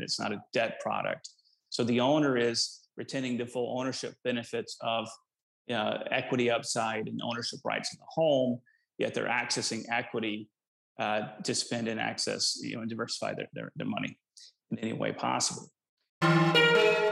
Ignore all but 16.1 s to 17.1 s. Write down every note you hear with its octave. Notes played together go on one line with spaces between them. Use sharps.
D#3
A#4
G#3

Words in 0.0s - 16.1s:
It's not a debt product. So the owner is retaining the full ownership benefits of uh, equity upside and ownership rights in the home, yet they're accessing equity uh, to spend and access, you know, and diversify their, their, their money in any way possible.